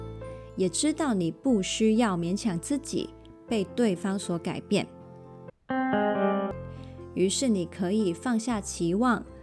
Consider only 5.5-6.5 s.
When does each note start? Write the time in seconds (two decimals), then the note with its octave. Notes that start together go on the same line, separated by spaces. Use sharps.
5.70 C4
5.93 G#3
6.15 G3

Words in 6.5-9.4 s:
于是你可以放下期望，